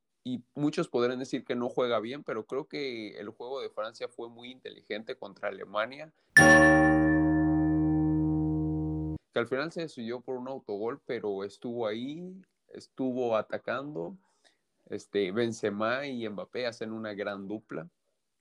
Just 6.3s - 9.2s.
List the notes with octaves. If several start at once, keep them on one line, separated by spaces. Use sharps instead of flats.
D#2 D#3 C#5 A6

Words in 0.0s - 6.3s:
y muchos podrán decir que no juega bien, pero creo que el juego de Francia fue muy inteligente contra Alemania,